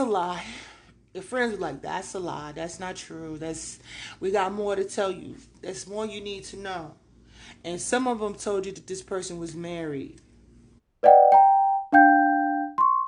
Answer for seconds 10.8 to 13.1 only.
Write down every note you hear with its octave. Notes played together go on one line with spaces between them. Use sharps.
B4 D5 D#5 F#5 G5
G5 A#5
D4 F5 G5 G6
C6 C#6